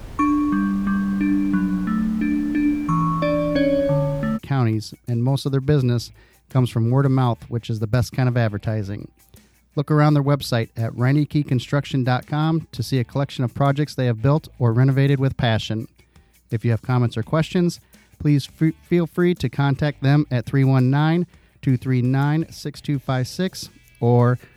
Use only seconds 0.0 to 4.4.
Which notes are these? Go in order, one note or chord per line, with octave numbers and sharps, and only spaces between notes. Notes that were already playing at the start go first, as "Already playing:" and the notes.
D4 C#6
G3
G3
D4
F#3
A3
D4
D4
E3 C#6
D4 D5
C#4 C#5
D3
A3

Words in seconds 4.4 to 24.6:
counties, and most of their business comes from word of mouth, which is the best kind of advertising. Look around their website at ReinekeConstruction.com to see a collection of projects they have built or renovated with passion. If you have comments or questions, please f- feel free to contact them at 319 239 6256 or